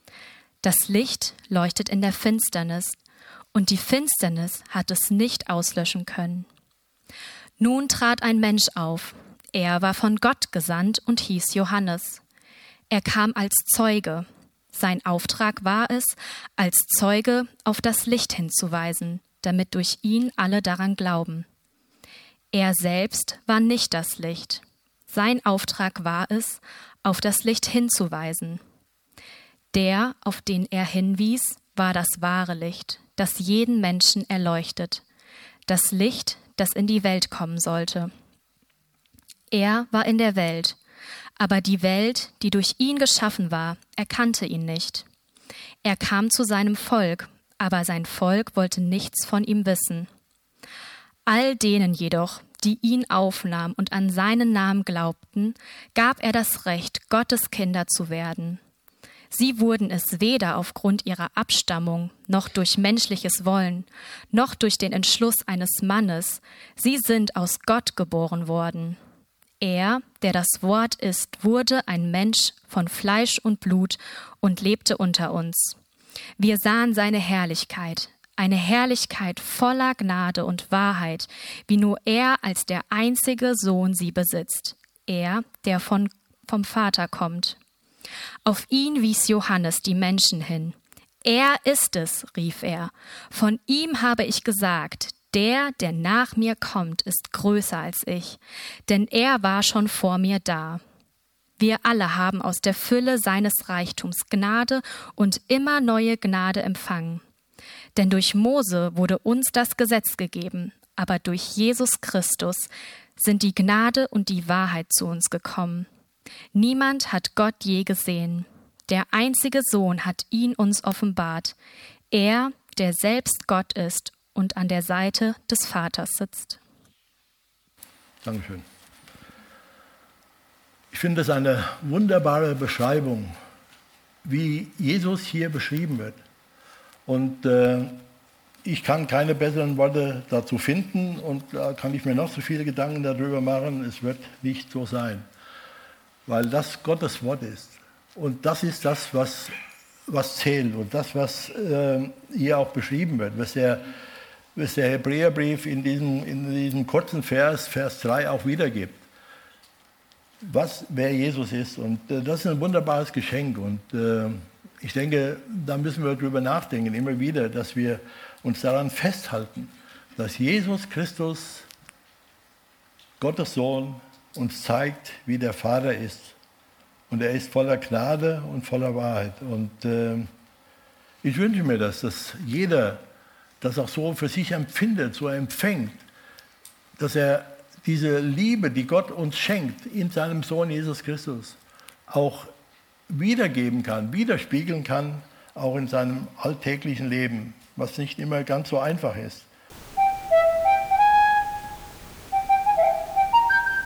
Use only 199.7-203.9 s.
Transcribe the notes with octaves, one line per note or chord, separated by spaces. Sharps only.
G5
E5
G5
G5
G#5
G5
G5
G#5
E5
G5
G5
A#5
G6
G6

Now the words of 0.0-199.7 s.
Das Licht leuchtet in der Finsternis, und die Finsternis hat es nicht auslöschen können. Nun trat ein Mensch auf. Er war von Gott gesandt und hieß Johannes. Er kam als Zeuge. Sein Auftrag war es, als Zeuge auf das Licht hinzuweisen, damit durch ihn alle daran glauben. Er selbst war nicht das Licht. Sein Auftrag war es, auf das Licht hinzuweisen. Der, auf den er hinwies, war das wahre Licht, das jeden Menschen erleuchtet, das Licht, das in die Welt kommen sollte. Er war in der Welt, aber die Welt, die durch ihn geschaffen war, erkannte ihn nicht. Er kam zu seinem Volk, aber sein Volk wollte nichts von ihm wissen. All denen jedoch, die ihn aufnahmen und an seinen Namen glaubten, gab er das Recht, Gottes Kinder zu werden. Sie wurden es weder aufgrund ihrer Abstammung, noch durch menschliches Wollen, noch durch den Entschluss eines Mannes, sie sind aus Gott geboren worden. Er, der das Wort ist, wurde ein Mensch von Fleisch und Blut und lebte unter uns. Wir sahen seine Herrlichkeit, eine Herrlichkeit voller Gnade und Wahrheit, wie nur er als der einzige Sohn sie besitzt, er, der von, vom Vater kommt. Auf ihn wies Johannes die Menschen hin. Er ist es, rief er. Von ihm habe ich gesagt, Der, der nach mir kommt, ist größer als ich, denn er war schon vor mir da. Wir alle haben aus der Fülle seines Reichtums Gnade und immer neue Gnade empfangen. Denn durch Mose wurde uns das Gesetz gegeben, aber durch Jesus Christus sind die Gnade und die Wahrheit zu uns gekommen. Niemand hat Gott je gesehen. Der einzige Sohn hat ihn uns offenbart. Er, der selbst Gott ist und an der Seite des Vaters sitzt. Dankeschön. Ich finde es eine wunderbare Beschreibung, wie Jesus hier beschrieben wird. Und äh, ich kann keine besseren Worte dazu finden und da kann ich mir noch so viele Gedanken darüber machen. Es wird nicht so sein, weil das Gottes Wort ist. Und das ist das, was, was zählt und das, was äh, hier auch beschrieben wird, was der, was der Hebräerbrief in diesem, in diesem kurzen Vers, Vers 3 auch wiedergibt. Was, wer Jesus ist. Und äh, das ist ein wunderbares Geschenk. Und äh, ich denke, da müssen wir drüber nachdenken, immer wieder, dass wir uns daran festhalten, dass Jesus Christus, Gottes Sohn, uns zeigt, wie der Vater ist. Und er ist voller Gnade und voller Wahrheit. Und äh, ich wünsche mir das, dass jeder das auch so für sich empfindet, so empfängt, dass er diese Liebe, die Gott uns schenkt in seinem Sohn Jesus Christus, auch wiedergeben kann, widerspiegeln kann, auch in seinem alltäglichen Leben, was nicht immer ganz so einfach ist.